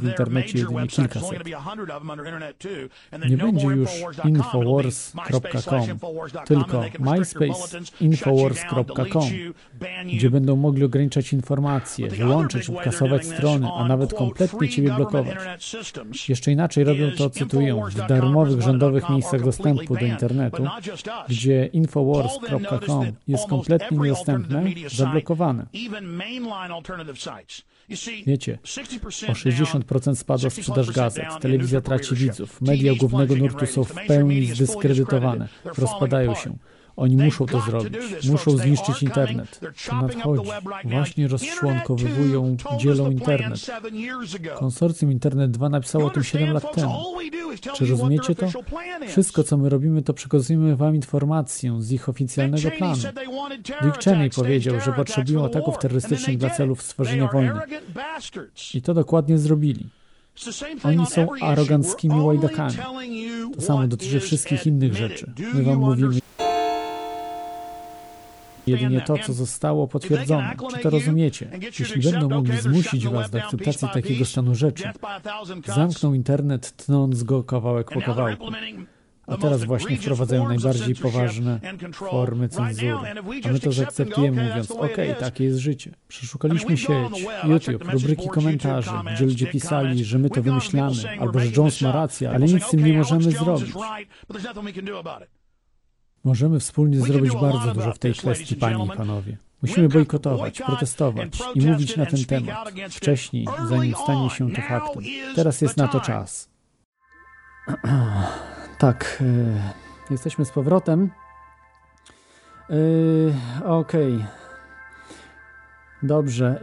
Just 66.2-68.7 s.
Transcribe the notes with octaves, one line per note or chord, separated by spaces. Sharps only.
D#4 F4 A4 G#5